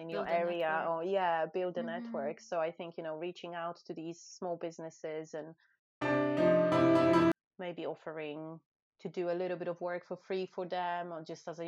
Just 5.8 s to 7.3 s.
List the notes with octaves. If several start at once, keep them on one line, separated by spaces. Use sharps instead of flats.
C3 D4
F3 D#4
C3 E4
E4
F3
E4